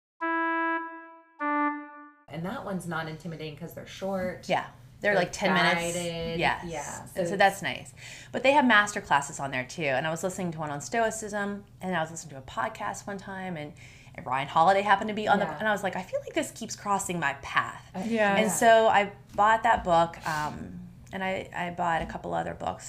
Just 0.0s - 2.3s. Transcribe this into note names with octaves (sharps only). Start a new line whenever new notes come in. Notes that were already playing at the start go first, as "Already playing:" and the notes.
E4
D4